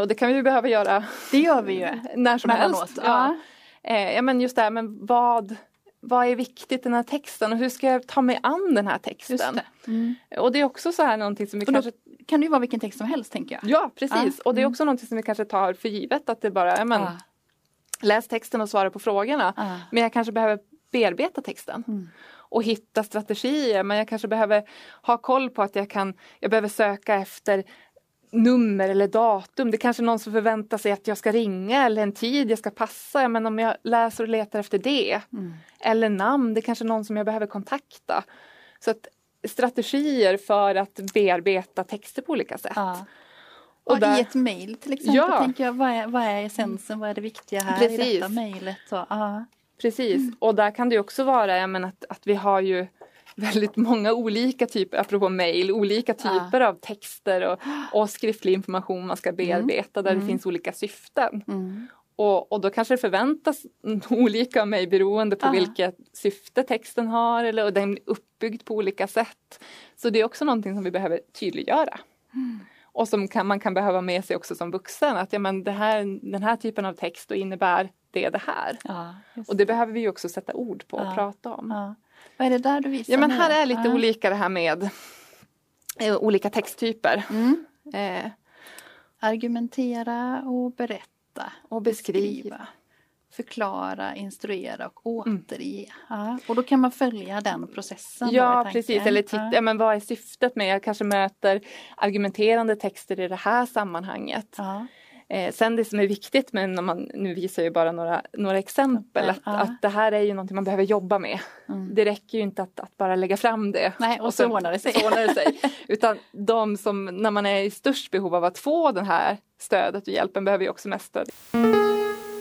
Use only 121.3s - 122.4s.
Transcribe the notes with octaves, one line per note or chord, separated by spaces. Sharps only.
A#3
A4
G#4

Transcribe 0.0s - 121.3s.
och det kan vi ju behöva göra det gör vi ju. när som Mellanåt, helst. ja. Eh, ja men just det här, men vad, vad är viktigt i den här texten och hur ska jag ta mig an den här texten? Det. Mm. Och det är också så här någonting som vi Och kanske kan det ju vara vilken text som helst tänker jag. Ja precis Ja, och det är mm. också någonting som vi kanske tar för givet att det bara, ja, men, Ja, läs texten och svara på frågorna. ja. Men jag kanske behöver bearbeta texten. Mm. Och hitta strategier men jag kanske behöver ha koll på att jag kan, jag behöver söka efter nummer eller datum. Det är kanske någon som förväntar sig att jag ska ringa eller en tid jag ska passa. Men om jag läser och letar efter det. Mm. Eller namn, det är kanske någon som jag behöver kontakta. Så att strategier för att bearbeta texter på olika sätt. Ja. Och Och, där- i ett mejl till exempel Ja. tänker jag, vad är, vad är essensen, vad är det viktiga här i Precis. detta mejlet? Ja. Precis, Mm. och där kan det också vara ja, men att, att vi har ju väldigt många olika typer, apropå mejl, olika typer av texter och, och skriftlig information man ska bearbeta där det finns olika syften. Mm. Och, och då kanske det förväntas olika av mig beroende på Ja. vilket syfte texten har eller och den är uppbyggd på olika sätt. Så det är också någonting som vi behöver tydliggöra. Mm. Och som kan, man kan behöva med sig också som vuxen att ja, men det här, den här typen av text då innebär det det här. Ja, Och det behöver vi också sätta ord på och Ja. prata om. ja. Vad är det där du visar Ja men här är lite ja. olika det här med eh, olika texttyper. Mm. Eh, Argumentera och berätta. och beskriva. Förklara, instruera och Mm. återge. Ja. Och då kan man följa den processen. Ja precis, eller titta, ja. men vad är syftet med, jag kanske möter argumenterande texter i det här sammanhanget. Ja. Eh, sen det som är viktigt, men om man, nu visar jag bara några, några exempel, att, Ja. att det här är ju någonting man behöver jobba med. Mm. Det räcker ju inte att, att bara lägga fram det. Nej, och, så sen- ordnar det sig. så ordnar det sig. Utan de som, när man är i störst behov av att få det här stödet och hjälpen behöver ju också mest stöd